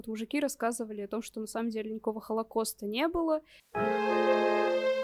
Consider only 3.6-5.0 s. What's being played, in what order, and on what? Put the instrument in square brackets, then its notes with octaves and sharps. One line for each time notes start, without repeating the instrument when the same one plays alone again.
[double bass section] A3 [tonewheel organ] G#4 G#5 [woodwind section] A#4 E5 [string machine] C5
[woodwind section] F4 D5 D#5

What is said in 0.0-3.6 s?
вот мужики рассказывали о том, что на самом деле никакого Холокоста не было,